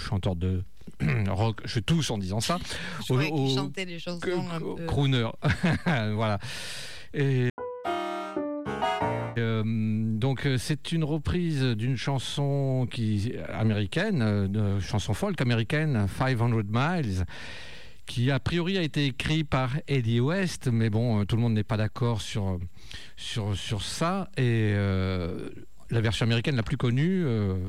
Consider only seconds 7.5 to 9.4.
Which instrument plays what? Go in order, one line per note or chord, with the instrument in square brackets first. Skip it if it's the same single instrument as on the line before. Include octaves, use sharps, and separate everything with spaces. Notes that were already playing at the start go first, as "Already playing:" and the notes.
[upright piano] B4
[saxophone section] G3 D#4 [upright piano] F4 F5
[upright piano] D4
[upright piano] C#2 [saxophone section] G#3 A3
[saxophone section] F#3 F#4 G#4 [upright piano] E5 F#5 A#5
[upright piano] A#1 A#5 [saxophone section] F2 D3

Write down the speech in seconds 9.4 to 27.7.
euh, donc euh, c'est une reprise d'une chanson qui américaine, euh, de chanson folk américaine, 500 Miles, qui a priori a été écrit par Eddie West, mais bon, tout le monde n'est pas d'accord sur, sur, sur ça. Et euh, la version américaine la plus connue, euh,